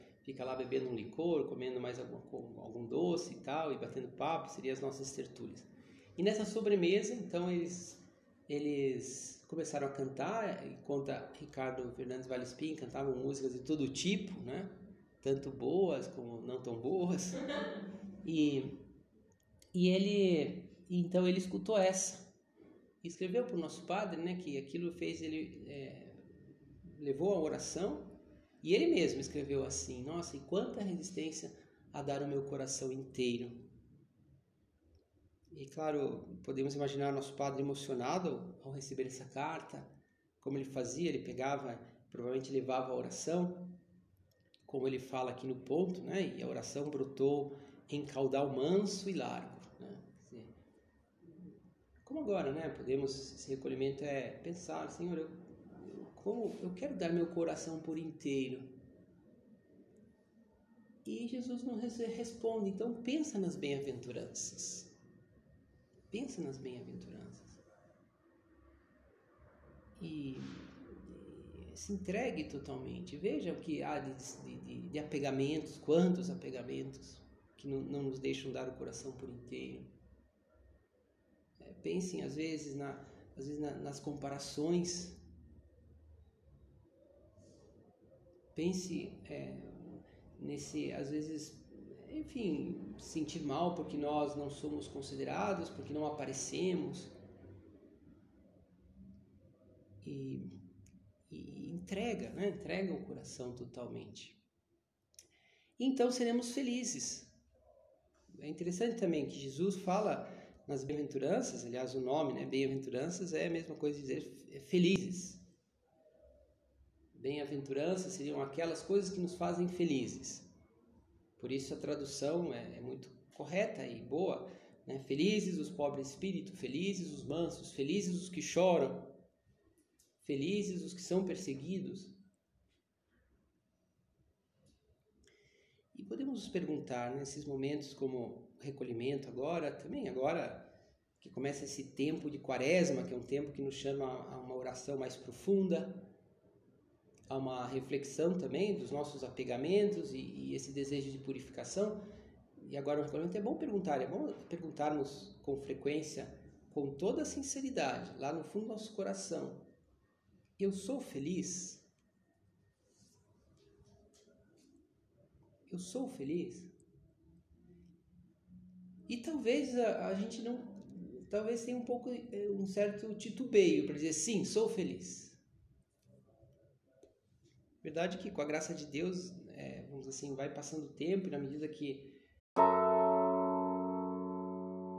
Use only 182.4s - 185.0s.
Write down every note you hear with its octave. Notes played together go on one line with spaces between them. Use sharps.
F#2 A4 E5 A#5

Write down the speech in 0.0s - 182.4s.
fica lá bebendo um licor, comendo mais algum, algum doce e tal, e batendo papo, seriam as nossas tertúlias. E nessa sobremesa, então, eles, eles começaram a cantar, e conta Ricardo Fernandes Valespin, cantavam músicas de todo tipo, né? Tanto boas como não tão boas. E, e ele, então ele escutou essa. Escreveu para o nosso padre, né? Que aquilo fez ele, é, levou a oração. E ele mesmo escreveu assim, nossa, e quanta resistência a dar o meu coração inteiro e claro, podemos imaginar nosso padre emocionado ao receber essa carta, como ele fazia, ele pegava, provavelmente levava a oração, como ele fala aqui no ponto, né? E a oração brotou em caudal manso e largo, né? Como agora, né? Podemos esse recolhimento é pensar, Senhor, eu, como eu quero dar meu coração por inteiro. E Jesus não responde, então pensa nas bem-aventuranças. Pensa nas bem-aventuranças. E, e, se entregue totalmente. Veja o que há de, de, de apegamentos, quantos apegamentos que não, não, nos deixam dar o coração por inteiro. É, pensem, às vezes, na, às vezes na, nas comparações. Pense é, nesse, às vezes, enfim, sentir mal porque nós não somos considerados, porque não aparecemos. E, e entrega, né? entrega o coração totalmente. Então seremos felizes. É interessante também que Jesus fala nas bem-aventuranças, aliás, o nome, né, bem-aventuranças, é a mesma coisa de dizer felizes. Bem-aventuranças seriam aquelas coisas que nos fazem felizes. Por isso a tradução é, é muito correta e boa. Né? Felizes os pobres espírito, felizes os mansos, felizes os que choram, felizes os que são perseguidos. E podemos nos perguntar nesses momentos como recolhimento agora, também agora que começa esse tempo de quaresma, que é um tempo que nos chama a uma oração mais profunda, a uma reflexão também dos nossos apegamentos e, e esse desejo de purificação. E agora o recolhimento é bom perguntar, é bom perguntarmos com frequência, com toda sinceridade, lá no fundo do nosso coração: eu sou feliz? Eu sou feliz? E talvez a, a gente não, talvez tenha um pouco, eh, um certo titubeio para dizer sim, sou feliz. Verdade que com a graça de Deus, é, vamos assim, vai passando o tempo e na medida que